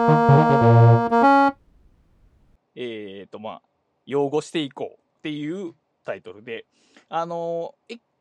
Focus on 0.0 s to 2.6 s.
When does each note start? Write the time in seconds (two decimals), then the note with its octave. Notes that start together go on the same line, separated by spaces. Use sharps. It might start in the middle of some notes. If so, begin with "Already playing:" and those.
Already playing: A#3
0.08 D#3
0.29 C#3
0.38 D#3
0.49 C#3
0.61 A#2
1.11 A#3
1.22 C#4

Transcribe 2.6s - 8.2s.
えっ、と、まあ、擁護していこう。っていうタイトルで、あの、い